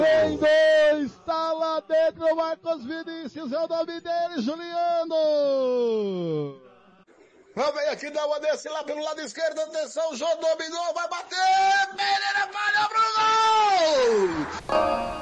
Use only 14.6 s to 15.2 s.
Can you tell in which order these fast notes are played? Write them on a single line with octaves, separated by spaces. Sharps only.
C#5 D#4 A#3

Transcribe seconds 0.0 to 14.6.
Tem dois, tá lá dentro, Marcos Vinícius é o nome dele, Juliano! Vem aqui da uma desse lá pelo lado esquerdo, atenção, João dominou, vai bater, Pereira falhou pro gol!